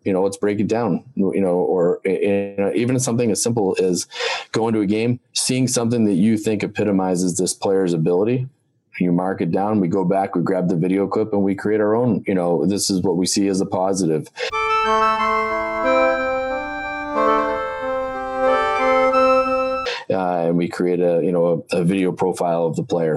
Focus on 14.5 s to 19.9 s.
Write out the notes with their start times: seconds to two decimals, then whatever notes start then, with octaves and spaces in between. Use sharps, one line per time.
14.52 A4 D6
14.69 E6
14.85 A3 G6
15.01 E6
15.19 A3 C6
15.51 E4
15.84 C4 G5
16.17 C4
16.50 D4
16.83 D4
17.15 A3 C5
17.26 A4
17.37 C5
17.48 A4
17.82 C4
18.14 G4
18.42 C5
18.46 A4 D5
18.75 D6
18.79 C4 C6
19.13 C4 E6
19.45 C4